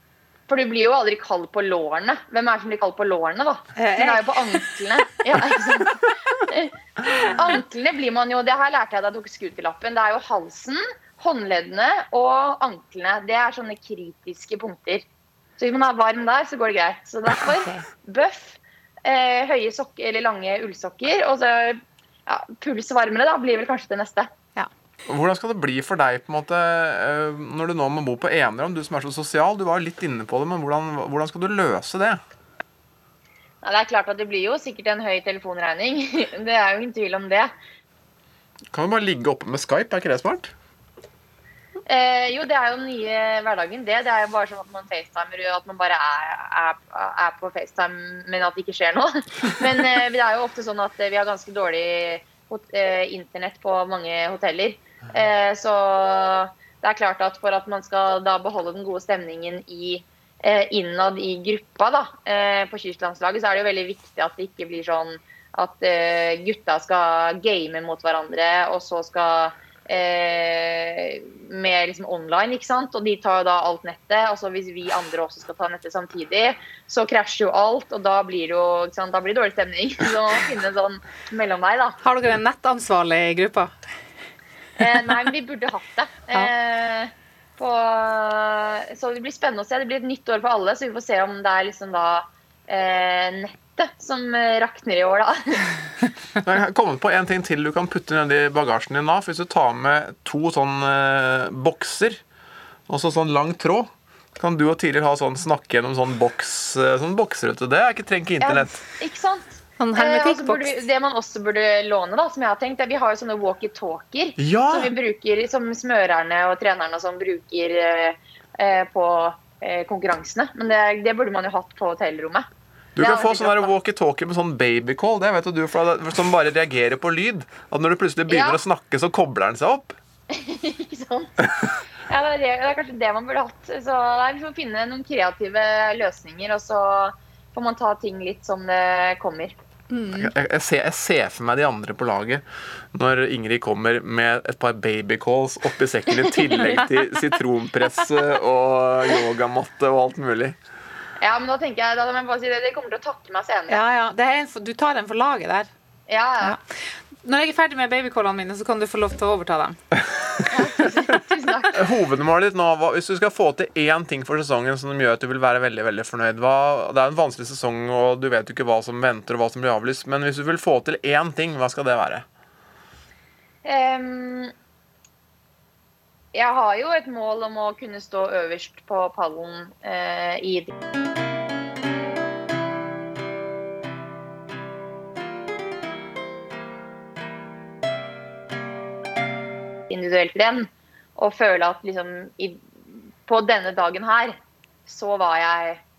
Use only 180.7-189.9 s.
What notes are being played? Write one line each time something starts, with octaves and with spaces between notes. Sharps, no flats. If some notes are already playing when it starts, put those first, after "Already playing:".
Already playing: C3 G3 A#3
E4
C#4
E4
C3 G3 A#3 E4
C#4
C4
C3 G3 A#3 C#4
E4
C3 E3 G3 E4
C3 E3 G3
C3 E3 G3
C3 E3 G3
E3 G3 A#3 F4
G#4
G4
F4
E3 G3 A#3 E4
C5
E3 G3 A#3
E3 G3 A#3
C3 G3 A#3 E5
C3 G3 A#3
G5
C3 G3 A#3 F5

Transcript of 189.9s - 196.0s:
individuelt renn. Og føle at liksom i, på denne dagen her, så var jeg